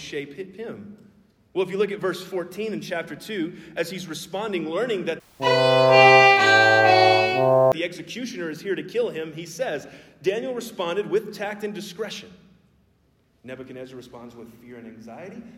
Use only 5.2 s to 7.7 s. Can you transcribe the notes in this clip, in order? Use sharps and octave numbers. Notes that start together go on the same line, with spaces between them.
C3 B4
G4
A2 G4
F#4
C3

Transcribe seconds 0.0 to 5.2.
shape him? Well, if you look at verse 14 in chapter 2, as he's responding, learning that